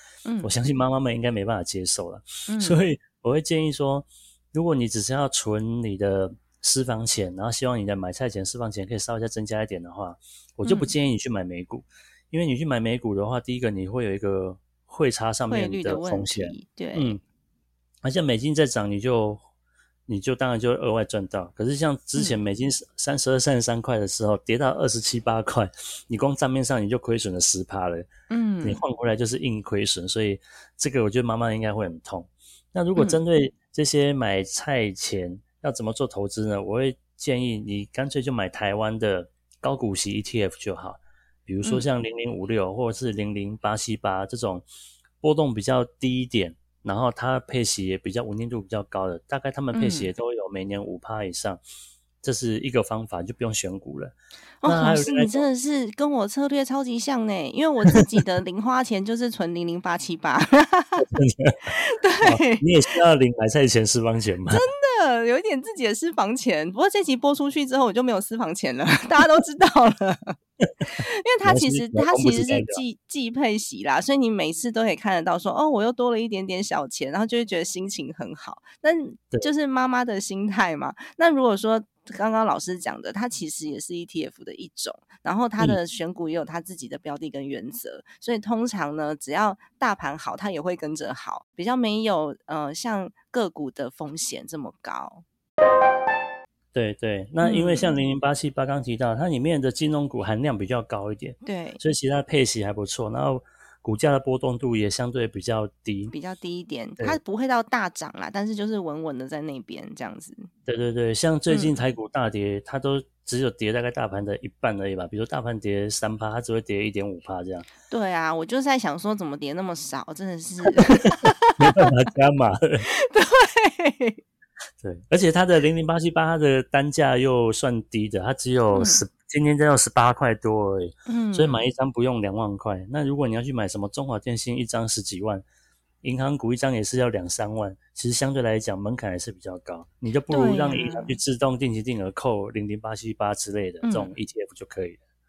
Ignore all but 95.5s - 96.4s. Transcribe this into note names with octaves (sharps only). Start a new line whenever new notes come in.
D#5
C5
G5
A5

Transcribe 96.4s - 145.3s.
对对，那因为嗯。像零零八七八刚提到，它里面的金融股含量比较高一点，对，所以其他配息还不错，然后股价的波动度也相对比较低。比较低一点，它不会到大涨啦，但是就是稳稳的在那边这样子。对对对，像最近嗯台股大跌，它都只有跌大概大盘的一半而已吧。比如说大盘跌三趴，它只会跌一点五趴这样，对啊，我就是在想说，怎么跌那么少，真的是没办法加码。对，对，而且它的零零八七八，它的单价又算低的，它只有嗯十、今天只有十八块多而已，嗯，所以买一张不用两万块。那如果你要去买什么中华电信，一张十几万，银行股一张也是要两三万，其实相对来讲门槛还是比较高，你就不如让银行去自动定期定额扣零零八七八之类的、嗯这种 ETF 就可以了。